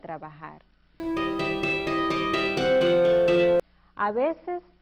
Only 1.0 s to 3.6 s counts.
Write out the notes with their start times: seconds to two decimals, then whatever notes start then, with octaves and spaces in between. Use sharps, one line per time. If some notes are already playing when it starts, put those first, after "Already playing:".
Already playing: E4
1.16 G3 D#5
1.39 G3 E5
1.63 G3 E5
1.87 E4 D#5
2.10 G3 D#5
2.33 G3 E5
2.57 C4 F#5
2.81 F3 F#5
3.05 A3
3.28 F3 E5